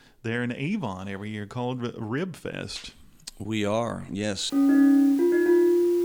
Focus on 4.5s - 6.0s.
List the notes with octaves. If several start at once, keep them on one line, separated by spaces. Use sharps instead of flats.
C#4
D#4
C#4
F4
D#4
F4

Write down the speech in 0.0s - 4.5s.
there in Avon every year called Rib Fest. We are, yes.